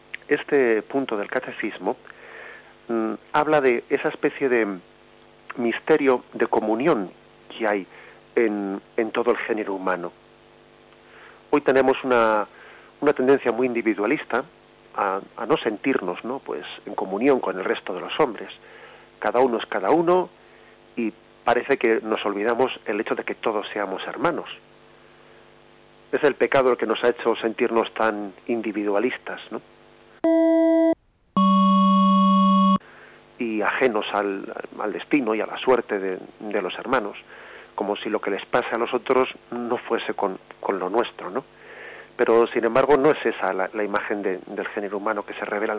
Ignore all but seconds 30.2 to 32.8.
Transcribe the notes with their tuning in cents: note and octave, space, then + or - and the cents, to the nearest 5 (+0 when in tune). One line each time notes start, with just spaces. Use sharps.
E4 -30 E5 +0
G3 -20 C#6 +0